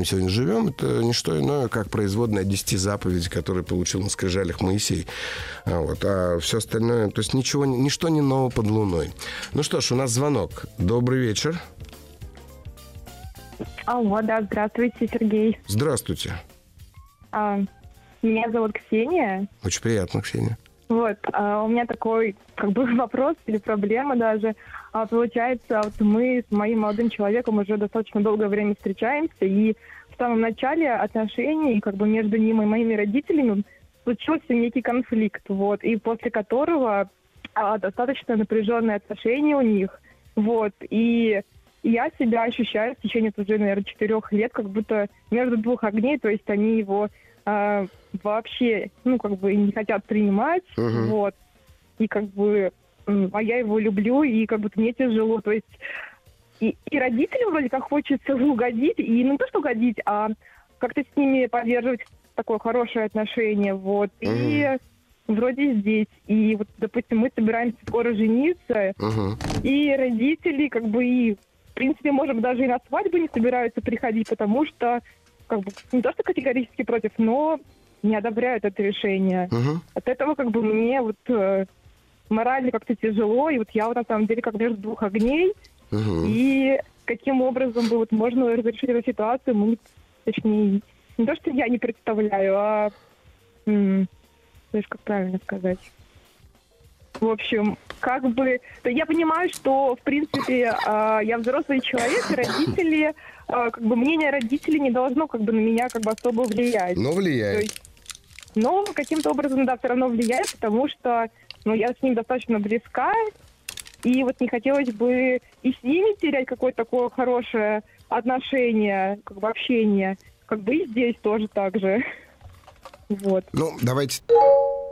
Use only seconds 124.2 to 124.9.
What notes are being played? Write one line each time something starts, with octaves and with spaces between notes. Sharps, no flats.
A#4
G#5
C#5